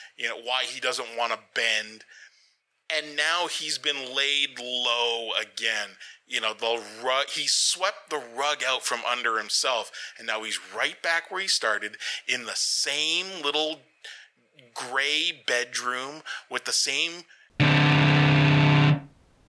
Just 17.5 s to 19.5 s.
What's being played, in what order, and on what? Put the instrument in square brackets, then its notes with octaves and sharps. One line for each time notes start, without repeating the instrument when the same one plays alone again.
[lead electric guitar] D3 C4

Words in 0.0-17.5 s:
You know why he doesn't want to bend, and now he's been laid low again. You know the rug. He swept the rug out from under himself, and now he's right back where he started in the same little gray bedroom with the same